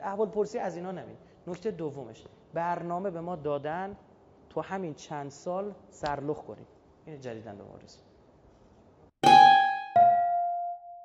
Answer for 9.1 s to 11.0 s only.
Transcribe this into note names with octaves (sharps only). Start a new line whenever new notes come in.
G5 G#5
F5